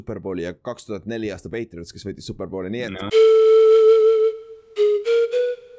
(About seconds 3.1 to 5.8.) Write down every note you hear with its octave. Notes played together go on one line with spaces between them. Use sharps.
A4
G#4
A#4
B4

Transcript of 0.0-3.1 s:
Superbowli ja kaks tuhat neli aasta Patriots, kes võitis Superbowli, nii et no.